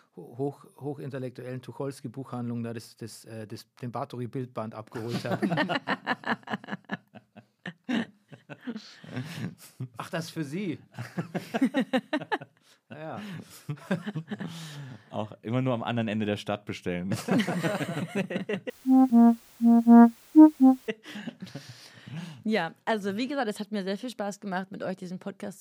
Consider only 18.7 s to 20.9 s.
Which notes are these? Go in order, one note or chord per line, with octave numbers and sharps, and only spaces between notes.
C4
A#3
A#3
A#3
D#4
C4